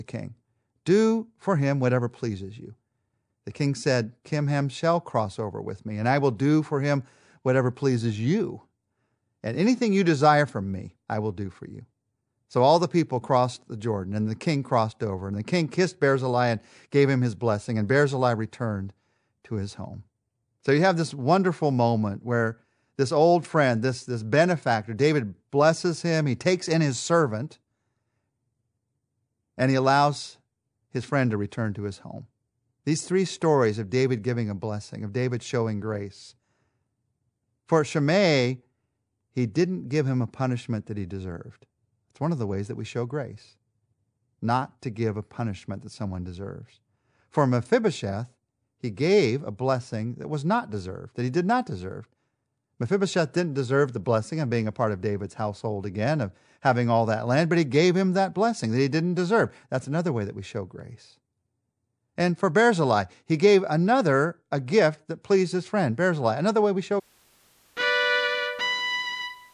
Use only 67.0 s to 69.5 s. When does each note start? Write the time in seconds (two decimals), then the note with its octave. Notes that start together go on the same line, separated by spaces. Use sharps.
67.77 B4 D5
68.59 B5